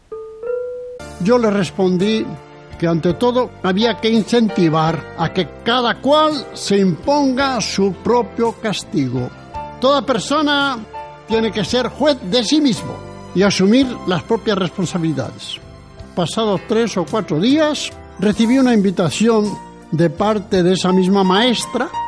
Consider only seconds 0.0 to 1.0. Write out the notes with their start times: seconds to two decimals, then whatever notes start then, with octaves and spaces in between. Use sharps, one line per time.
0.12 A4
0.43 A#4
0.47 B4